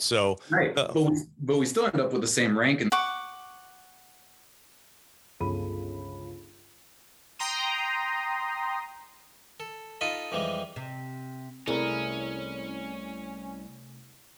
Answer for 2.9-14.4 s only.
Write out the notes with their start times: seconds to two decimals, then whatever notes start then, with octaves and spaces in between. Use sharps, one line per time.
2.92 F#5 C#6 D6
5.40 G1 C#2 G#4 A4 B5 D#7
7.39 G5 A#5 C6 D#6
9.60 A4
10.01 D#4 F4 A4 D#5 B5
10.32 F2 E3 G3 G#3
10.76 C3
11.68 C2 C3 A3 C#4 E4 G#4 A#4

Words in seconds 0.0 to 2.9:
So, right, uh, but we, but we still end up with the same rank and